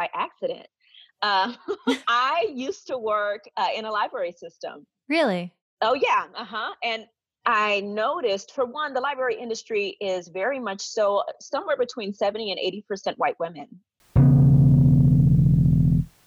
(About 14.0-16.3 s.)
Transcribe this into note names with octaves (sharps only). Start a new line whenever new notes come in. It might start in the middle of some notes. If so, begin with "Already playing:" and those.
E1 C#3 B3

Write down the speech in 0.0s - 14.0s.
by accident. Uh, i used to work uh, in a library system. Really Oh yeah, uh-huh. And I noticed for one, the library industry is very much so somewhere between 70 and 80% white women,